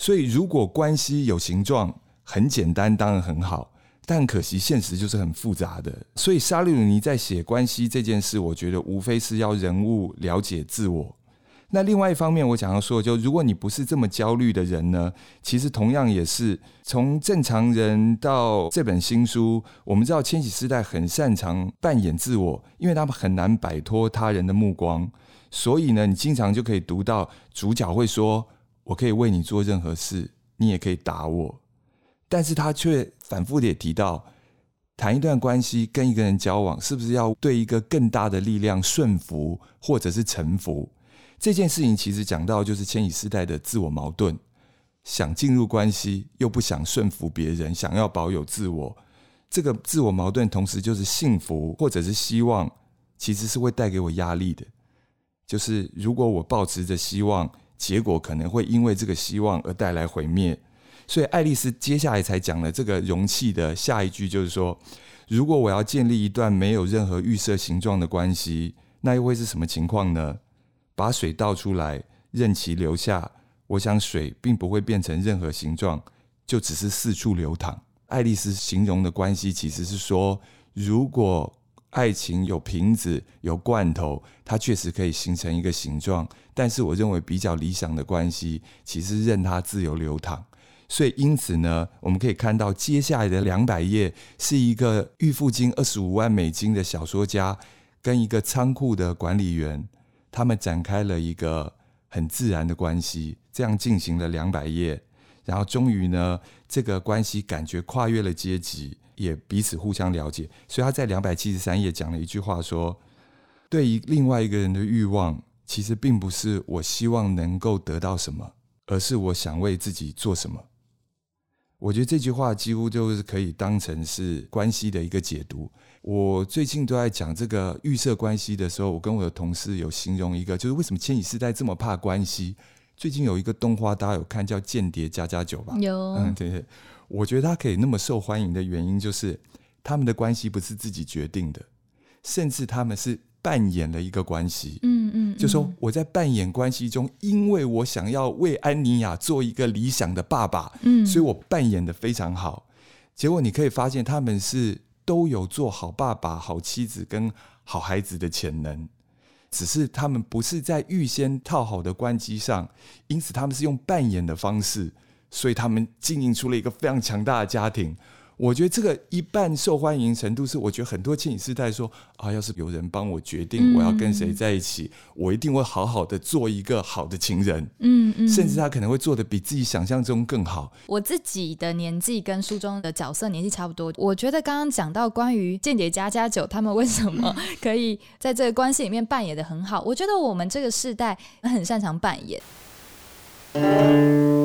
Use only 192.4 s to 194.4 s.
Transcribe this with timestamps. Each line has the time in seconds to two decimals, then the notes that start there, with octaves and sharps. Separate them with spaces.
193.55 D3
193.63 G3
193.71 G#3
193.79 D3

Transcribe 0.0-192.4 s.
所以，如果关系有形状，很简单，当然很好。但可惜现实就是很复杂的。所以，莎莉鲁尼在写关系这件事，我觉得无非是要人物了解自我。那另外一方面，我想要说，就如果你不是这么焦虑的人呢，其实同样也是从正常人到这本新书，我们知道千禧世代很擅长扮演自我，因为他们很难摆脱他人的目光，所以呢，你经常就可以读到主角会说：“我可以为你做任何事，你也可以打我。”但是他却反复的也提到，谈一段关系，跟一个人交往，是不是要对一个更大的力量顺服，或者是臣服？这件事情其实讲到就是千禧世代的自我矛盾，想进入关系又不想顺服别人，想要保有自我。这个自我矛盾同时就是幸福或者是希望，其实是会带给我压力的。就是如果我抱持着希望，结果可能会因为这个希望而带来毁灭。所以爱丽丝接下来才讲了这个容器的下一句，就是说，如果我要建立一段没有任何预设形状的关系，那又会是什么情况呢？把水倒出来，任其流下。我想水并不会变成任何形状，就只是四处流淌。爱丽丝形容的关系其实是说，如果爱情有瓶子、有罐头，它确实可以形成一个形状。但是，我认为比较理想的关系，其实任它自由流淌。所以，因此呢，我们可以看到接下来的两百页是一个预付金二十五万美金的小说家跟一个仓库的管理员。他们展开了一个很自然的关系，这样进行了两百页，然后终于呢，这个关系感觉跨越了阶级，也彼此互相了解。所以他在两百七十三页讲了一句话说：“对于另外一个人的欲望，其实并不是我希望能够得到什么，而是我想为自己做什么。”我觉得这句话几乎就是可以当成是关系的一个解读。我最近都在讲这个预设关系的时候，我跟我的同事有形容一个，就是为什么千禧世代这么怕关系。最近有一个动画，大家有看叫《间谍加加酒》吧？有，嗯，对对。我觉得他可以那么受欢迎的原因，就是他们的关系不是自己决定的，甚至他们是。扮演了一个关系，嗯嗯，就说我在扮演关系中，因为我想要为安妮亚做一个理想的爸爸，嗯，所以我扮演的非常好。结果你可以发现，他们是都有做好爸爸、好妻子跟好孩子的潜能，只是他们不是在预先套好的关机上，因此他们是用扮演的方式，所以他们经营出了一个非常强大的家庭。我觉得这个一半受欢迎程度是，我觉得很多千禧世代说啊，要是有人帮我决定我要跟谁在一起，嗯、我一定会好好的做一个好的情人。嗯嗯，甚至他可能会做的比自己想象中更好。我自己的年纪跟书中的角色年纪差不多，我觉得刚刚讲到关于间谍加加九他们为什么 可以在这个关系里面扮演的很好，我觉得我们这个世代很擅长扮演。